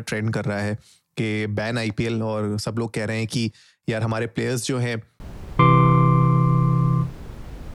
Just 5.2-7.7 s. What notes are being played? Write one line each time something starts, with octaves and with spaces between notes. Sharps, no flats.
C3 E3 C6 D6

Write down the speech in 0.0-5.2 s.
ट्रेंड कर रहा है कि बैन आईपीएल और सब लोग कह रहे हैं कि यार हमारे प्लेयर्स जो हैं,